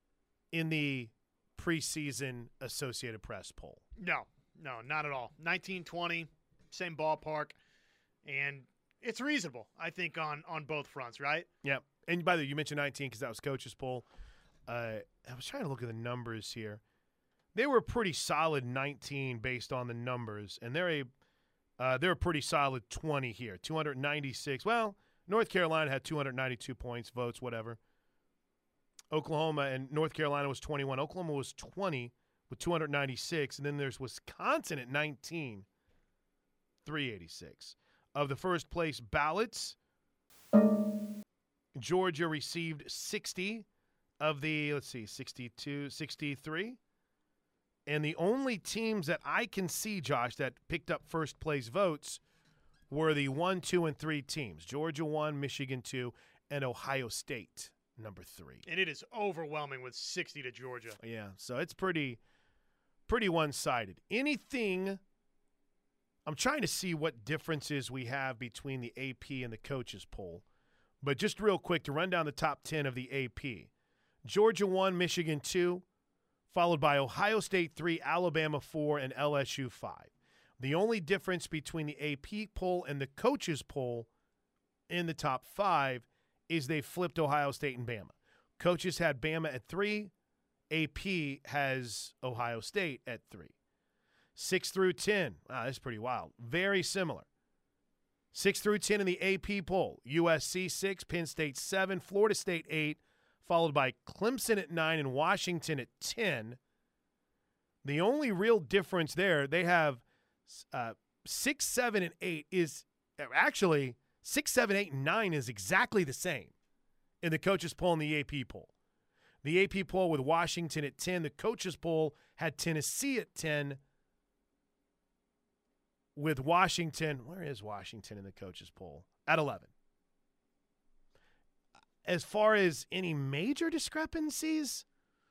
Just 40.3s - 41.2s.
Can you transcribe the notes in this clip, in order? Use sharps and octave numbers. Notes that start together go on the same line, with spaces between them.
G#3 A3 D5 D#5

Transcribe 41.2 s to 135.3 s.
Georgia received 60 of the, let's see, 62, 63. And the only teams that I can see, Josh, that picked up first place votes were the one, two, and three teams Georgia one, Michigan two, and Ohio State number three. And it is overwhelming with 60 to Georgia. Yeah, so it's pretty pretty one-sided. Anything I'm trying to see what differences we have between the AP and the coaches poll. But just real quick to run down the top 10 of the AP. Georgia 1, Michigan 2, followed by Ohio State 3, Alabama 4, and LSU 5. The only difference between the AP poll and the coaches poll in the top 5 is they flipped Ohio State and Bama. Coaches had Bama at 3, AP has Ohio State at three. Six through 10. Wow, that's pretty wild. Very similar. Six through 10 in the AP poll USC 6, Penn State 7, Florida State 8, followed by Clemson at 9 and Washington at 10. The only real difference there, they have uh, six, seven, and eight is actually six, seven, eight, and nine is exactly the same in the coaches poll and the AP poll. The AP poll with Washington at 10. The coaches poll had Tennessee at 10 with Washington. Where is Washington in the coaches poll? At 11. As far as any major discrepancies,